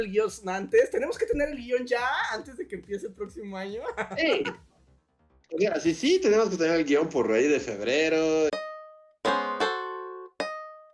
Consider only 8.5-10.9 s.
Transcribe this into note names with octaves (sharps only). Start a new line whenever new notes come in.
D#5
G#3 B3 C#4 G#4 C5
F#4 A4 C5
D#5